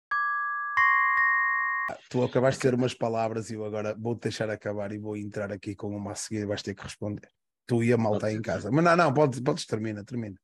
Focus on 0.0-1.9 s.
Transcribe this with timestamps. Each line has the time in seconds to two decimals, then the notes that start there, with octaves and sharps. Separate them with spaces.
0.11 D6 G#6
0.77 C6 C#6 A#6 C7
1.17 A#6